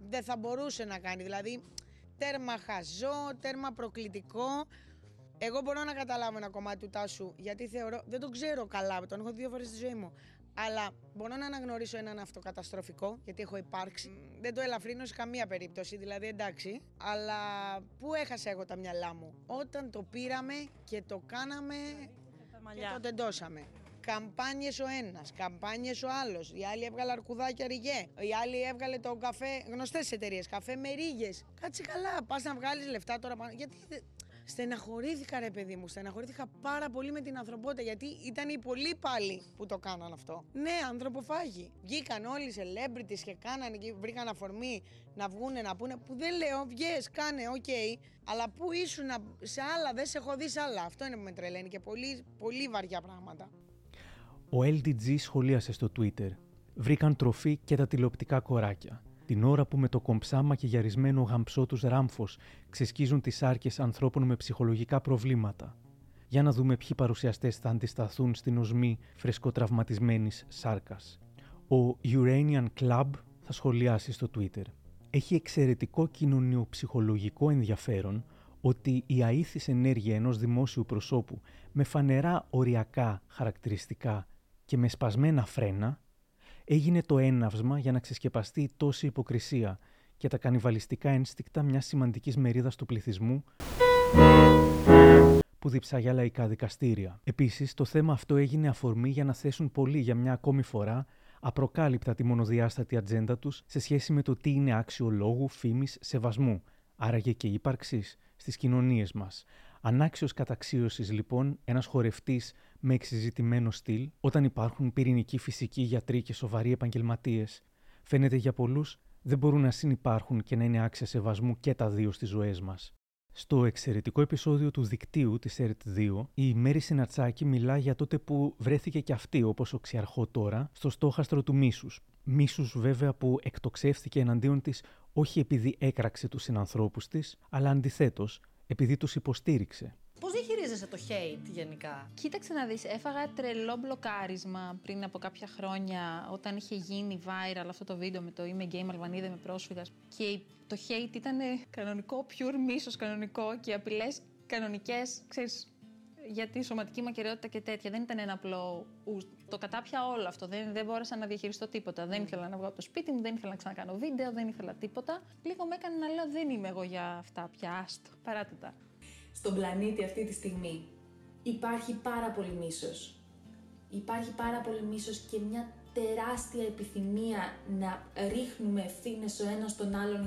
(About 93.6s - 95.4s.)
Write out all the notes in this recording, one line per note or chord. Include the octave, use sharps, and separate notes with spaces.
B4
D#2 D#3 B4
E2 C#3 E3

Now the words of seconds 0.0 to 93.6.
Δεν θα μπορούσε να κάνει. Δηλαδή, τέρμα χαζό, τέρμα προκλητικό. Εγώ μπορώ να καταλάβω ένα κομμάτι του Τάσου γιατί θεωρώ. Δεν τον ξέρω καλά, τον έχω δύο φορές στη ζωή μου. Αλλά μπορώ να αναγνωρίσω έναν αυτοκαταστροφικό, γιατί έχω υπάρξει. Δεν το ελαφρύνω σε καμία περίπτωση, δηλαδή εντάξει. Αλλά πού έχασα εγώ τα μυαλά μου; Όταν το πήραμε και το κάναμε και το τεντώσαμε. Καμπάνιες ο ένας, καμπάνιες ο άλλος. Η άλλη έβγαλε αρκουδάκια ριγέ. Η άλλη έβγαλε το καφέ, γνωστές εταιρείες, καφέ με ρίγες. Κάτσε καλά, πας να βγάλεις λεφτά τώρα πάνω. Γιατί δεν- Στεναχωρήθηκα ρε παιδί μου, στεναχωρήθηκα πάρα πολύ με την ανθρωπότητα γιατί ήταν οι πολλοί πάλι που το κάναν αυτό. Ναι, ανθρωποφάγοι. Βγήκαν όλοι οι celebrities και κάνανε και βρήκαν αφορμή να βγούνε να πούνε που δεν λέω, βγες, κάνε, οκ. Αλλά που ήσουν σε άλλα, δεν σε έχω δει σε άλλα. Αυτό είναι που με τρελαίνει και πολύ, πολύ βαριά πράγματα. Ο LDG σχολίασε στο Twitter. Βρήκαν τροφή και τα τηλεοπτικά κοράκια. Την ώρα που με το κομψάμα και γυαρισμένο γαμψό τους ράμφος ξεσκίζουν τις άρκες ανθρώπων με ψυχολογικά προβλήματα. Για να δούμε ποιοι παρουσιαστές θα αντισταθούν στην οσμή φρεσκοτραυματισμένης σάρκας. Ο Uranian Club θα σχολιάσει στο Twitter. Έχει εξαιρετικό κοινωνιοψυχολογικό ενδιαφέρον ότι η αήθης ενέργεια ενός δημόσιου προσώπου με φανερά οριακά χαρακτηριστικά και με σπασμένα φρένα έγινε το έναυσμα για να ξεσκεπαστεί η τόση υποκρισία και τα κανιβαλιστικά ένστικτα μιας σημαντικής μερίδας του πληθυσμού